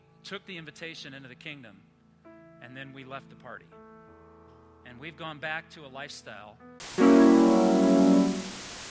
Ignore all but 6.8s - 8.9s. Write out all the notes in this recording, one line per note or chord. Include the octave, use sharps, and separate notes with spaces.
F#3 G3 A#3 C#4 E4